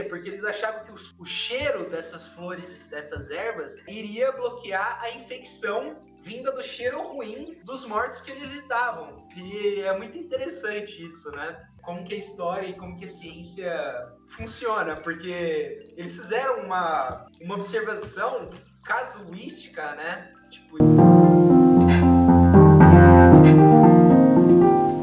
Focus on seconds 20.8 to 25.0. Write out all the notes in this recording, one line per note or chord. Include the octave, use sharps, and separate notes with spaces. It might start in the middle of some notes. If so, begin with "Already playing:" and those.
Already playing: A#2 D#3
F3 G3
F4
C4
F2
C4
F2
D#3 G3
F2
F3
C4
D#3 F3
G4
A#3
F3
C4 D#4
F3
F4
G4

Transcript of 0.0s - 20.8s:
Porque eles achavam que o cheiro dessas flores, dessas ervas, iria bloquear a infecção vinda do cheiro ruim dos mortos que eles davam. E é muito interessante isso, né? Como que a história e como que a ciência funciona, porque eles fizeram uma, uma observação casuística, né? Tipo,